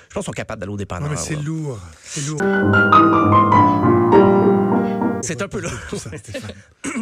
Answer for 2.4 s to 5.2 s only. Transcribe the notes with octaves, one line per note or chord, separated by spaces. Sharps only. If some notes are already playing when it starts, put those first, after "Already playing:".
Already playing: G3 F#6
F#6
G#2
F6
E3 D#6
D6
G#2
C6
A#1 B5
A#2
G3 A#5
G3
A#3
A#3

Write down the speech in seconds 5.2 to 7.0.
C'est un peu pour lourd. tout ça, Stéphane.